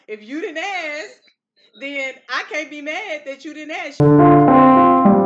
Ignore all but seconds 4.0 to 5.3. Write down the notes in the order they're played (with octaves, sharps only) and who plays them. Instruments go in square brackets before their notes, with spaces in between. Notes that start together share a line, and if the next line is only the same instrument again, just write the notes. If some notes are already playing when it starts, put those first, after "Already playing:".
Already playing: [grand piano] D3
F4
C4
F4
G3